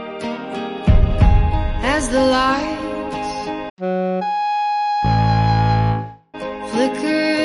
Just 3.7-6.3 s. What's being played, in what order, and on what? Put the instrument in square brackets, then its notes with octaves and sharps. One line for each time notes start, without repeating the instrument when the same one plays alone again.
[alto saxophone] F#3
G#5
[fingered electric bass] A1